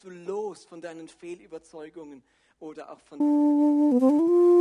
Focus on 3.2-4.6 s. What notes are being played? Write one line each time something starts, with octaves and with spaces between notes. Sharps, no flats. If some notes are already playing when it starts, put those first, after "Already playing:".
Already playing: D4
B3
C4
D4
E4
F4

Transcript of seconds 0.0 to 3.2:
du los von deinen Fehlüberzeugungen oder auch von